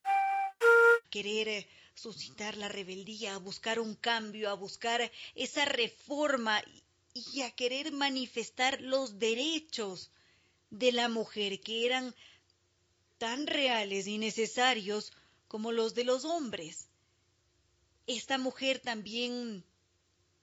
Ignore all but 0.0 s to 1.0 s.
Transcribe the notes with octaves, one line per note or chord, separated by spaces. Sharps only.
G5
A#4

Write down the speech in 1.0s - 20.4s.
querer suscitar la rebeldía, a buscar un cambio, a buscar esa reforma y a querer manifestar los derechos de la mujer que eran tan reales y necesarios como los de los hombres. Esta mujer también